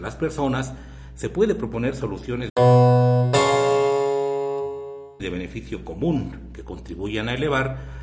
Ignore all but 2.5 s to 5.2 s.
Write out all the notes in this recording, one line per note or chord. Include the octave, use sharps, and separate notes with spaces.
B2
C#3 F5 A5 C6 C#6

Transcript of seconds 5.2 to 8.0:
de beneficio común que contribuyan a elevar